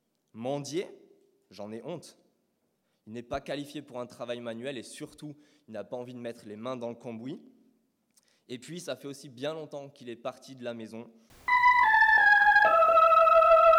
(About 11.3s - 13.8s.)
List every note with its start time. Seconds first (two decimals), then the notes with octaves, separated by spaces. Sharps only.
11.48 B5
11.83 A5
12.18 G#5
12.42 G#5
12.65 E5
12.88 E5